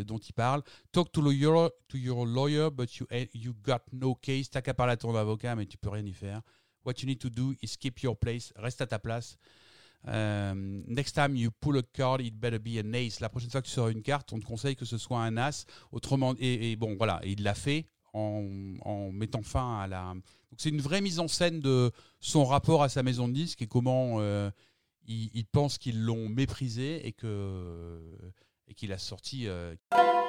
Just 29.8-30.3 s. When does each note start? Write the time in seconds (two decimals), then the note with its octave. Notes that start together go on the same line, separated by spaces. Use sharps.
29.92 F5
29.95 B4
29.97 F4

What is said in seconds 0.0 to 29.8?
dont il parle. Talk to, lawyer, to your lawyer, but you, you got no case. T'as qu'à parler à ton avocat, mais tu peux rien y faire. What you need to do is keep your place. Reste à ta place. Euh, next time you pull a card, it better be an ace. La prochaine fois que tu sors une carte, on te conseille que ce soit un as. Autrement, et, et bon, voilà, et il l'a fait en, en mettant fin à la. Donc c'est une vraie mise en scène de son rapport à sa maison de disques et comment euh, il, il pense qu'ils l'ont méprisé et que et qu'il a sorti euh,